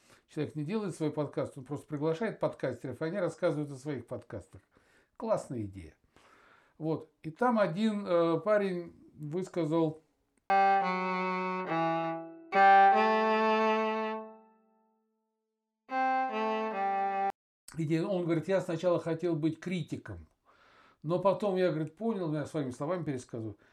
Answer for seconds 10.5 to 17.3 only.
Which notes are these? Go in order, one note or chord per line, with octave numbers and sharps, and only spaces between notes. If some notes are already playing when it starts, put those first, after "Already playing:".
Already playing: G3
F#3
E3
G3
A3
C4
A3
G3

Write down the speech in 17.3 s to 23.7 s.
идею. Он говорит, я сначала хотел быть критиком, но потом я, говорит, понял, я своими словами пересказываю,